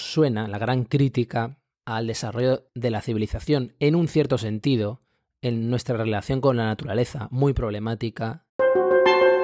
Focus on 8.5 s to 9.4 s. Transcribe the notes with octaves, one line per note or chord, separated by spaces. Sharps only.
C5
F#4
C5
F#4 A5 C6
C5